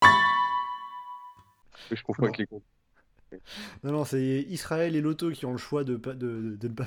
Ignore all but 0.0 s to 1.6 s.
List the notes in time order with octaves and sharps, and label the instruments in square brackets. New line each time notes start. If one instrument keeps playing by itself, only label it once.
[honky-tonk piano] B5 C#6 A6